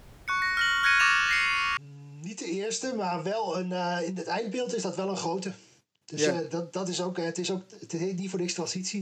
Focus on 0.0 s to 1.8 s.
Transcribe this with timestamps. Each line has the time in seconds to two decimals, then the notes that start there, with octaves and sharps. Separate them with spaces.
0.28 C#6 F#6 C#7
0.42 A#6
0.57 F6 A#6 F#7
0.83 F6 F#6 G#6 A#6 C#7 D#7
1.00 C#6 D6 A6 A#6 E7 F7
1.29 A#6 C7 C#7